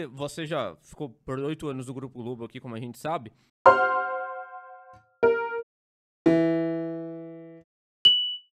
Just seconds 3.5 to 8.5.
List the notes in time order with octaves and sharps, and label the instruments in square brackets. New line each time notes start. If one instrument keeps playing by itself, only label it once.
[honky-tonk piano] C5 F#5 C6 F6
A#4
[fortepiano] E3
[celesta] F#7